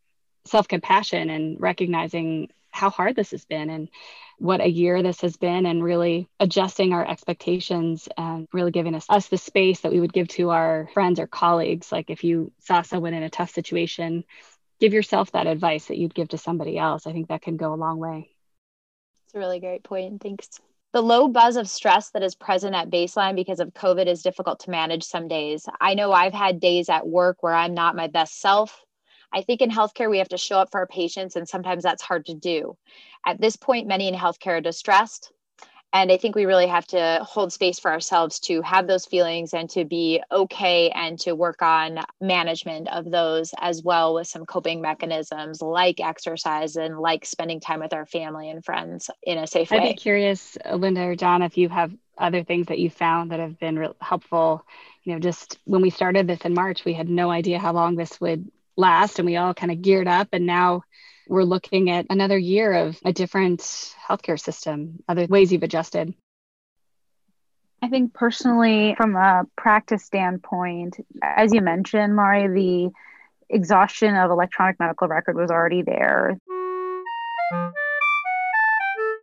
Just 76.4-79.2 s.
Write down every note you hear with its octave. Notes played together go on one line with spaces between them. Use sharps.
F#4
A#5
F5
F3
D5
D6
F#5
A5
G5
A4